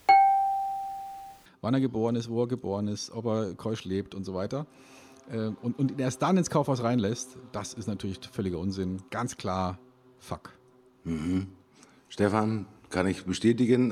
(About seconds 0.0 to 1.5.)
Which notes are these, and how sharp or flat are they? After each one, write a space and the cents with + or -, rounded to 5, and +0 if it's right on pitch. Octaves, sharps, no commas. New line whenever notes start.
G5 +0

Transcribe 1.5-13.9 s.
wann er geboren ist, wo er geboren ist, ob er keusch lebt und so weiter. Äh, und, und ihn erst dann ins Kaufhaus reinlässt. Das ist natürlich völliger Unsinn. Ganz klar, fuck. Mhm. Stefan, kann ich bestätigen.